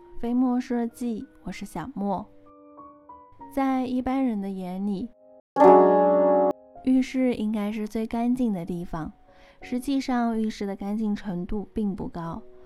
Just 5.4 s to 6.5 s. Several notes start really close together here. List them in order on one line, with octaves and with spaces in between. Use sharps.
C#4 D4 F#3 G#3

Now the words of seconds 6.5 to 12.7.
浴室应该是最干净的地方。实际上，浴室的干净程度并不高，